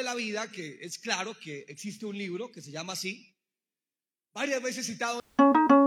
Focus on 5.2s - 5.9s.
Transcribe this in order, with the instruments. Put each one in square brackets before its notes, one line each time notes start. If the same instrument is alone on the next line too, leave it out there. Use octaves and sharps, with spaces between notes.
[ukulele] C#4
D#4
C#4